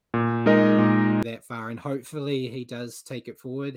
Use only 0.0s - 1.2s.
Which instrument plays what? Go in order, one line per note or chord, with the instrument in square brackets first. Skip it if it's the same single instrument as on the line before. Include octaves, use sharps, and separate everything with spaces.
[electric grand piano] A#2
G#3 D#4 A#4 D#5
A#2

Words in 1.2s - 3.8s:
that far. And hopefully, he does take it forward.